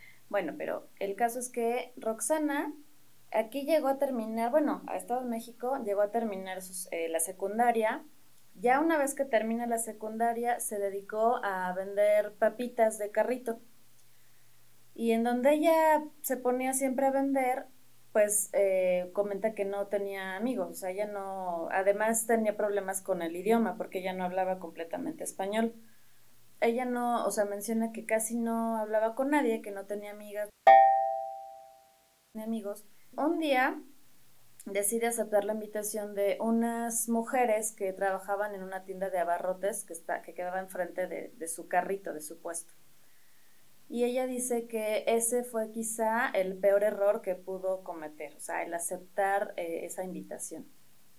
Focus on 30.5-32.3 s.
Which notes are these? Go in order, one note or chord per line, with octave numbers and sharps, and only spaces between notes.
E5 G5